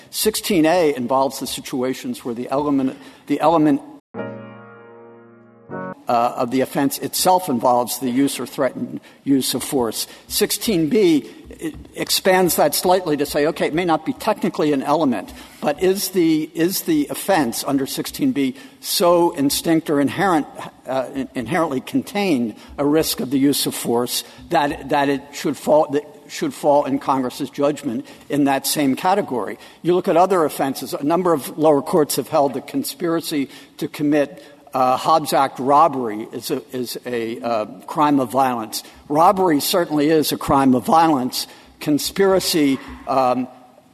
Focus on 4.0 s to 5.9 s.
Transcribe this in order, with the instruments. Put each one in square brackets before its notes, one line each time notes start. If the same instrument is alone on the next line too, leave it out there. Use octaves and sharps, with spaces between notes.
[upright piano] A#2 G#3 C#4 A#4 D#5
[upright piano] C#3 A#3 F#4 D#5 [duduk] F#3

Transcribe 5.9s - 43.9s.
of the offense itself involves the use or threatened use of force. 16b expands that slightly to say, okay, it may not be technically an element, but is the is the offense under 16b so instinct or inherent uh, inherently contain a risk of the use of force that that it should fall that should fall in Congress's judgment in that same category. You look at other offenses. A number of lower courts have held that conspiracy to commit uh, Hobbs Act robbery is a, is a uh, crime of violence. Robbery certainly is a crime of violence. Conspiracy um,